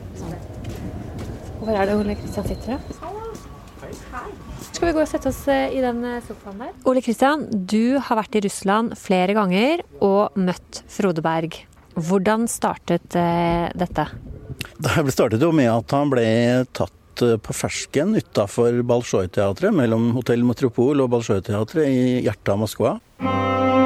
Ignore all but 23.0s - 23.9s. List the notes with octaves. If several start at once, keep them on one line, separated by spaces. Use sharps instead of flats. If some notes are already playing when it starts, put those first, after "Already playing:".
G2 C4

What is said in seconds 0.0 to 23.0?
Hvor er det Ole Kristian sitter, da? Skal vi gå og sette oss eh, i den eh, sofaen der? Ole Kristian, du har vært i Russland flere ganger og møtt Frode Berg. Hvordan startet eh, dette? Det startet jo med at han ble tatt på fersken utafor Balsjoj-teatret, mellom Hotell Metropol og Balsjoj-teatret i hjertet av Moskva.